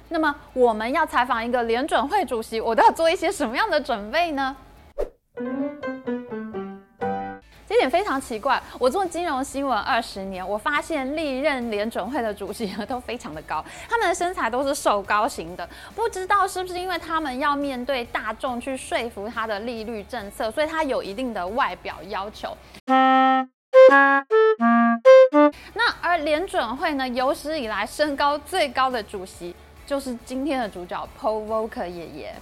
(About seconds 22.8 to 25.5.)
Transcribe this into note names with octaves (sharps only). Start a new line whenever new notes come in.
C4
C5
C#4
A4
A#3
C5
D4